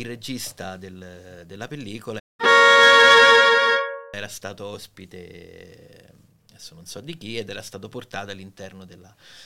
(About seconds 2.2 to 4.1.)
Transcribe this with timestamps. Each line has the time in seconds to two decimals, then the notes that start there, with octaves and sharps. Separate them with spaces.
2.43 A#4 C#5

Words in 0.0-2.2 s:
regista del, della pellicola